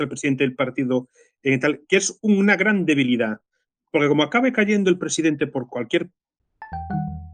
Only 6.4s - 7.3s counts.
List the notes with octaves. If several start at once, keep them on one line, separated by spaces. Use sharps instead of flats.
A5
E2 G5
D#3 G3 F#5
E2